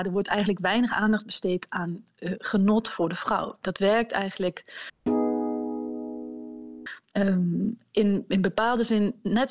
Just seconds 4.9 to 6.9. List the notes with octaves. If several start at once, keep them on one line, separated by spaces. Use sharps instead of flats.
B3 D#4 G#4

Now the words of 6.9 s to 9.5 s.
um, in, in bepaalde zin net